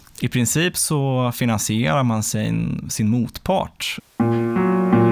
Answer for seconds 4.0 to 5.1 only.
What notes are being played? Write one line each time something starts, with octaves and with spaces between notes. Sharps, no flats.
A#2
F#3
A#2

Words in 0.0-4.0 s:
i princip så finansierar man sin, sin motpart.